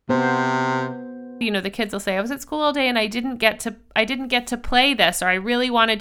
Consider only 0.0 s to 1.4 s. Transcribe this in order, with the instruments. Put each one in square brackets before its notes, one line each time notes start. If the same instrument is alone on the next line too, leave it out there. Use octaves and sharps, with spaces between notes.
[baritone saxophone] C3 [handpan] B3 C5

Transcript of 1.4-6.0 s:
you know the kids will say I was at school all day and I didn't get to I didn't get to play this or I really wanted